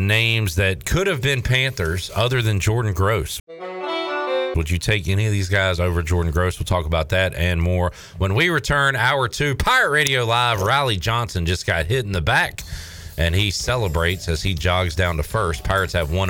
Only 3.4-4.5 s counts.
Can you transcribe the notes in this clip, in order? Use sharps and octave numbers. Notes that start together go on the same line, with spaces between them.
E3
F#3 F#4
D4
E4
D4
C4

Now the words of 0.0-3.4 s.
names that could have been Panthers other than Jordan Gross.